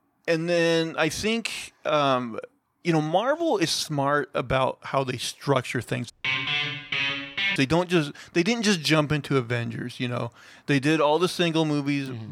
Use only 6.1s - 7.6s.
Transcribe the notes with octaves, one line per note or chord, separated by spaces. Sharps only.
C3
D3
C#3
G3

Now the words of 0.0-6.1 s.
and then I think um, you know Marvel is smart about how they structure things.